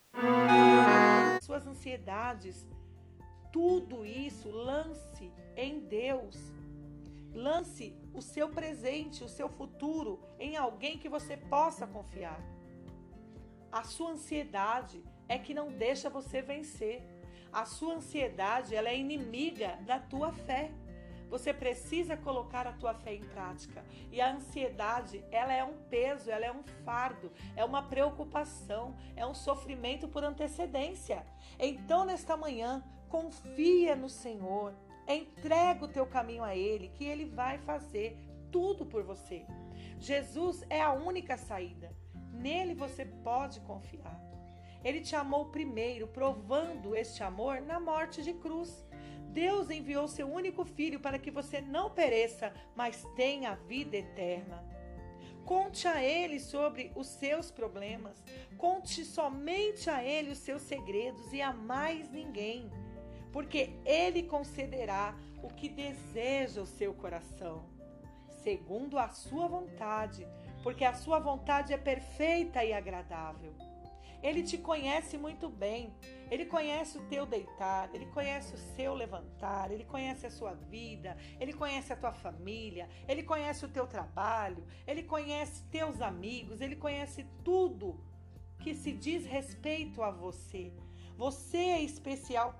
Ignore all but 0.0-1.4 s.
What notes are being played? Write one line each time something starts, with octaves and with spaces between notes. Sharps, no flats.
B2 A#3 B3
F#4 F#5 G#5
G#3 D#4 F#4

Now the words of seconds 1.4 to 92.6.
suas ansiedades. Tudo isso lance em Deus. Lance o seu presente, o seu futuro em alguém que você possa confiar. A sua ansiedade é que não deixa você vencer. A sua ansiedade, ela é inimiga da tua fé. Você precisa colocar a tua fé em prática. E a ansiedade, ela é um peso, ela é um fardo, é uma preocupação, é um sofrimento por antecedência. Então, nesta manhã, confia no Senhor. Entrega o teu caminho a ele, que ele vai fazer tudo por você. Jesus é a única saída. Nele você pode confiar. Ele te amou primeiro, provando este amor na morte de cruz. Deus enviou seu único filho para que você não pereça, mas tenha a vida eterna. Conte a Ele sobre os seus problemas. Conte somente a Ele os seus segredos e a mais ninguém, porque Ele concederá o que deseja o seu coração, segundo a sua vontade, porque a sua vontade é perfeita e agradável. Ele te conhece muito bem. Ele conhece o teu deitar, ele conhece o seu levantar, ele conhece a sua vida, ele conhece a tua família, ele conhece o teu trabalho, ele conhece teus amigos, ele conhece tudo que se diz respeito a você. Você é especial